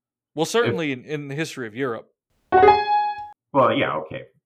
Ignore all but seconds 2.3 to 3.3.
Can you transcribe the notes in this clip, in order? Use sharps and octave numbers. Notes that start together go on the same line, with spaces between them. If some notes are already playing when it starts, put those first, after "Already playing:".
F#4
F#5
G#4
G#5